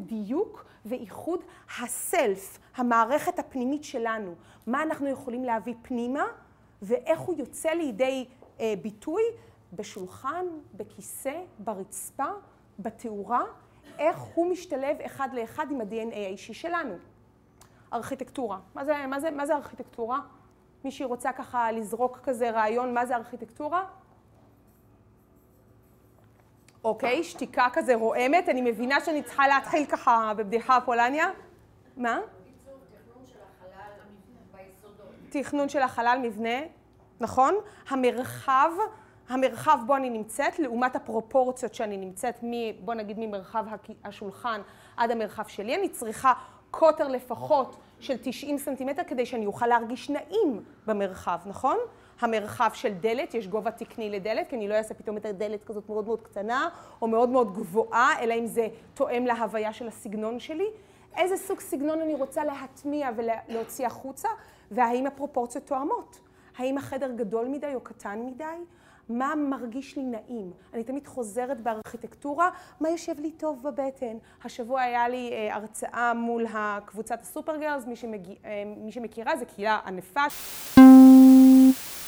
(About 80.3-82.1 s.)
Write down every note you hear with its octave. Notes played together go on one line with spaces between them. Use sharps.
C4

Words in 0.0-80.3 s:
דיוק ואיחוד הסלף, המערכת הפנימית שלנו. מה אנחנו יכולים להביא פנימה ואיך הוא יוצא לידי ביטוי בשולחן, בכיסא, ברצפה, בתאורה, איך הוא משתלב אחד לאחד עם ה-DNA האישי שלנו. ארכיטקטורה. מה זה, מה זה, מה זה ארכיטקטורה? מישהי רוצה ככה לזרוק כזה רעיון, מה זה ארכיטקטורה? אוקיי, שתיקה כזה רועמת, אני מבינה שאני צריכה להתחיל ככה בבדיחה פולניה. מה? תכנון של החלל מבנה, נכון? המרחב, המרחב בו אני נמצאת, לעומת הפרופורציות שאני נמצאת, מ, בוא נגיד ממרחב השולחן עד המרחב שלי, אני צריכה קוטר לפחות של 90 סנטימטר כדי שאני אוכל להרגיש נעים במרחב, נכון? המרחב של דלת, יש גובה תקני לדלת, כי אני לא אעשה פתאום את הדלת כזאת מאוד מאוד קטנה, או מאוד מאוד גבוהה, אלא אם זה תואם להוויה של הסגנון שלי. איזה סוג סגנון אני רוצה להטמיע ולהוציא החוצה, והאם הפרופורציות תואמות. האם החדר גדול מדי או קטן מדי? מה מרגיש לי נעים? אני תמיד חוזרת בארכיטקטורה, מה יושב לי טוב בבטן. השבוע היה לי אה, הרצאה מול הקבוצת הסופר גרלס, מי, שמגיע, אה, מי שמכירה, זו קהילה ענפה